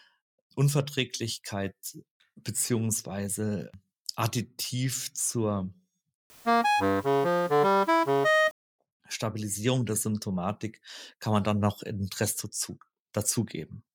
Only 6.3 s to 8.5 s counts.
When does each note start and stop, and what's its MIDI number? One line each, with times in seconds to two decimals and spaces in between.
6.47 6.61 58
6.64 6.79 80
6.80 6.99 43
7.04 7.24 49
7.24 7.46 53
7.50 7.63 50
7.63 7.83 55
7.88 8.03 64
8.07 8.23 49
8.25 8.47 75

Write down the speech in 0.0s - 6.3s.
Unverträglichkeit beziehungsweise additiv zur